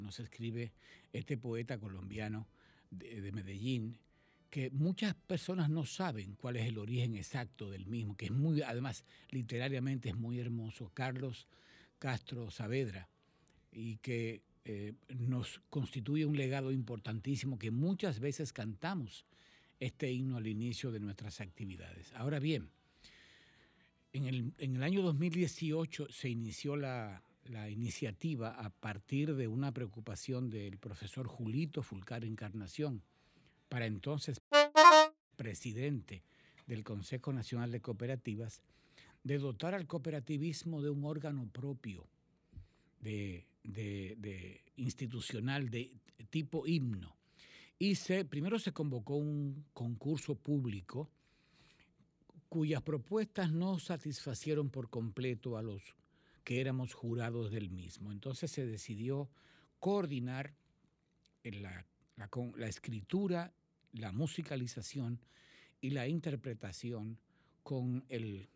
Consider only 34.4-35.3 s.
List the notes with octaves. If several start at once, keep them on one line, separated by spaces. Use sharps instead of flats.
D4
D#4
F4
D#4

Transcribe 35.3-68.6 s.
presidente del Consejo Nacional de Cooperativas, de dotar al cooperativismo de un órgano propio de, institucional de tipo himno. Y primero se convocó un concurso público cuyas propuestas no satisfacieron por completo a los que éramos jurados del mismo. Entonces se decidió coordinar la escritura, la musicalización y la interpretación con el